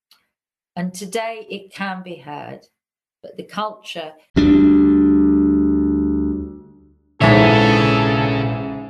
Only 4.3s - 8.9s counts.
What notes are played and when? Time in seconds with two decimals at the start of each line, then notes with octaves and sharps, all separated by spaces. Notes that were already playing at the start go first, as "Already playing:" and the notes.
4.36 D2 G3 D4
7.21 A#1 G#2 C#3 E3 E4 A4 C#5 E5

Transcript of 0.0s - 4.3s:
And today it can be heard, but the culture